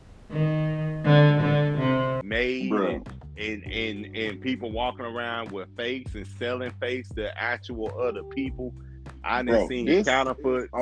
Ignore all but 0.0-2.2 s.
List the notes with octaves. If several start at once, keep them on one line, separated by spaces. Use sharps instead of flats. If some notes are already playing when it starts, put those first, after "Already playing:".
D#3
D3
D3
C3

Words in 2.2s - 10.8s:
made and, and, and, and people walking around with fakes and selling fakes to actual other people. I done Bro, seen this- counterfeit